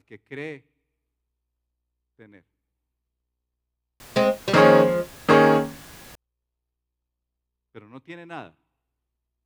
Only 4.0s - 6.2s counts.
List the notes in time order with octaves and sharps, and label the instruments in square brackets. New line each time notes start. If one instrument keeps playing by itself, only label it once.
[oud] G#3 C4
G3
[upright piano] D#3 A#3 C#4 G#4 C#5 [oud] F3 G#3
[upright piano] D#3 A#3 C#4 G#4 C#5